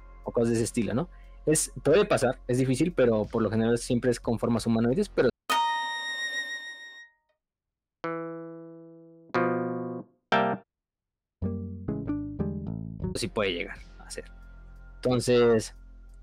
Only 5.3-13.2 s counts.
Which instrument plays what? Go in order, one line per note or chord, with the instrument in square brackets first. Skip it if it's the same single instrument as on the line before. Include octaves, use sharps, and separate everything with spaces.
[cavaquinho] D#5 A#5 [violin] A#6
[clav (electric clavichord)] E3
B2 F3
C2 G3 A#3 E5 G5 A5
[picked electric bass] F#2 G3 A#3
A1 C#3 E3 G#3
G#1 C3 D4
E2 D3 G3 G#3
A1
D#1 G#1 F#3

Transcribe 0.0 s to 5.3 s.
o cosas de ese estilo, ¿no? Es, puede pasar, es difícil, pero por lo general siempre es con formas humanoides, pero